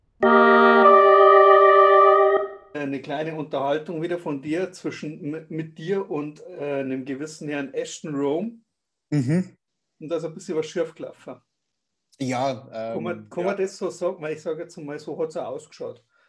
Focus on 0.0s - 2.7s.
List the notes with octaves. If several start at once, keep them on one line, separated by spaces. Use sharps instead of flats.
A#3 G4 D#5
D5